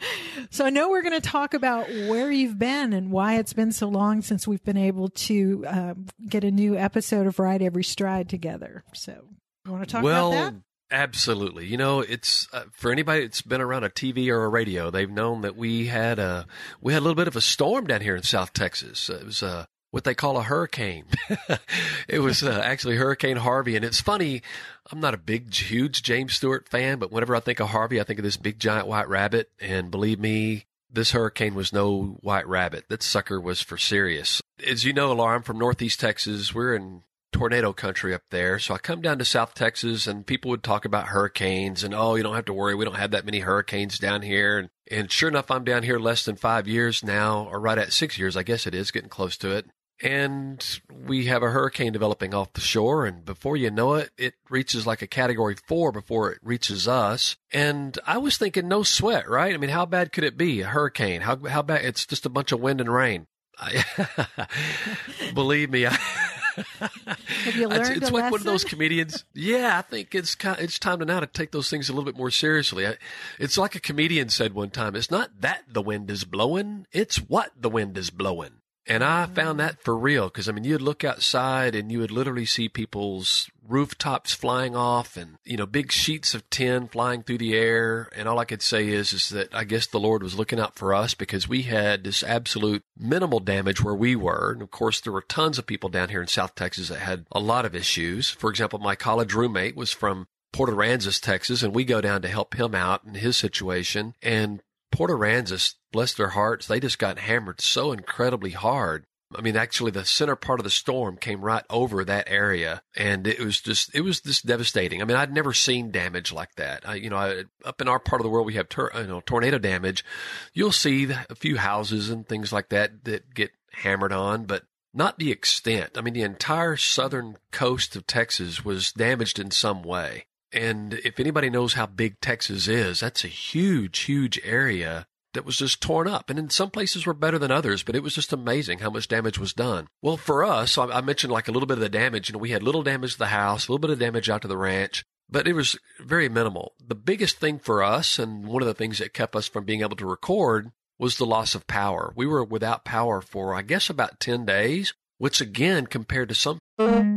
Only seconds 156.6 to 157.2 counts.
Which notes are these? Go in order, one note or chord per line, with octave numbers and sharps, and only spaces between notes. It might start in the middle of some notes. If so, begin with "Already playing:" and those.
A3
G#3 A#3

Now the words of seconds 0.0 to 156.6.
so I know we're going to talk about where you've been and why it's been so long since we've been able to um, get a new episode of Ride Every Stride together. So, you want to talk well, about that? Well, absolutely. You know, it's uh, for anybody that's been around a TV or a radio, they've known that we had a we had a little bit of a storm down here in South Texas. It was a what they call a hurricane. it was uh, actually Hurricane Harvey. And it's funny, I'm not a big, huge James Stewart fan, but whenever I think of Harvey, I think of this big giant white rabbit. And believe me, this hurricane was no white rabbit. That sucker was for serious. As you know, Laura, I'm from Northeast Texas. We're in tornado country up there. So I come down to South Texas and people would talk about hurricanes and, oh, you don't have to worry. We don't have that many hurricanes down here. And, and sure enough, I'm down here less than five years now, or right at six years, I guess it is, getting close to it and we have a hurricane developing off the shore and before you know it it reaches like a category 4 before it reaches us and i was thinking no sweat right i mean how bad could it be a hurricane how how bad it's just a bunch of wind and rain I, believe me I, have you learned it's, it's like lesson? one of those comedians. Yeah, I think it's kind it's time to now to take those things a little bit more seriously. I, it's like a comedian said one time. It's not that the wind is blowing; it's what the wind is blowing. And I found that for real because I mean, you'd look outside and you would literally see people's rooftops flying off and, you know, big sheets of tin flying through the air. And all I could say is, is that I guess the Lord was looking out for us because we had this absolute minimal damage where we were. And of course, there were tons of people down here in South Texas that had a lot of issues. For example, my college roommate was from Port Aransas, Texas, and we go down to help him out in his situation. And Port Aransas, bless their hearts, they just got hammered so incredibly hard. I mean, actually, the center part of the storm came right over that area, and it was just it was just devastating. I mean, I'd never seen damage like that. I, you know, I, up in our part of the world, we have you know tornado damage. You'll see a few houses and things like that that get hammered on, but not the extent. I mean, the entire southern coast of Texas was damaged in some way. And if anybody knows how big Texas is, that's a huge, huge area that was just torn up. And in some places were better than others, but it was just amazing how much damage was done. Well, for us, I mentioned like a little bit of the damage. You know, we had little damage to the house, a little bit of damage out to the ranch, but it was very minimal. The biggest thing for us, and one of the things that kept us from being able to record, was the loss of power. We were without power for, I guess, about 10 days, which again, compared to some